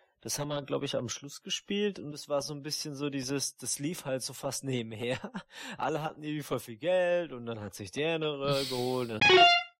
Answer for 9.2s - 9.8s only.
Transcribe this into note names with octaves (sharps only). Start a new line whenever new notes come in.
G#5
F#4
F5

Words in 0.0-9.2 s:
Das haben wir, glaube ich, am Schluss gespielt und es war so ein bisschen so dieses, das lief halt so fast nebenher. Alle hatten irgendwie voll viel Geld und dann hat sich der eine Röhre geholt, dann